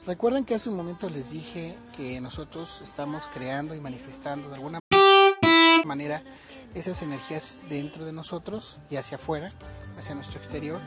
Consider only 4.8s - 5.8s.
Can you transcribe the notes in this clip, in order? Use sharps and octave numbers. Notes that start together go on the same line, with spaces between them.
G4
E4